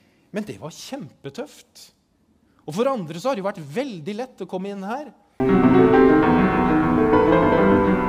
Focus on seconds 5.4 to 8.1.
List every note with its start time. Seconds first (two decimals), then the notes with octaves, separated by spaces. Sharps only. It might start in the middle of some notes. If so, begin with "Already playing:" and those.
Already playing: C3 G4
5.49 F#3 F#4
5.63 C3
5.74 A3 F#4
5.93 C4 G4
6.08 D#3
6.22 E2
6.38 F#3
6.52 E2
6.68 D#3
6.83 E2
6.98 A3
7.12 G2 B4
7.27 E3
7.32 C5
7.42 G2
7.52 B4
7.58 G3
7.71 G2
7.87 F#3